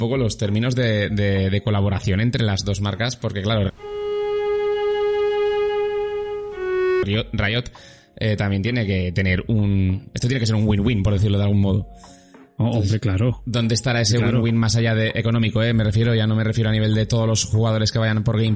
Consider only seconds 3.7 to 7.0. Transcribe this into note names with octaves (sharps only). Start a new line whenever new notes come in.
G#4
F#4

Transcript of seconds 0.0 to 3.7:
poco los términos de, de- de colaboración entre las dos marcas, porque claro,